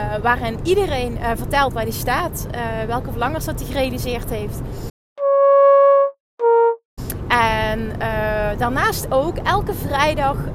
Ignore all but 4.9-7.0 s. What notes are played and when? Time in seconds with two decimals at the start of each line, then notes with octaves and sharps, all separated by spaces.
5.20 C#5
6.41 A#4